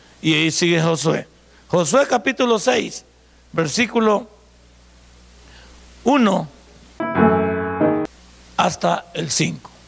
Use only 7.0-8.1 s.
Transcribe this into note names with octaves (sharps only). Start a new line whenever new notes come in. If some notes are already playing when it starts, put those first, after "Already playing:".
Already playing: E4
F#2 E3 A3
D#3 G#3 D#4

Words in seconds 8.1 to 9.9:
hasta el 5.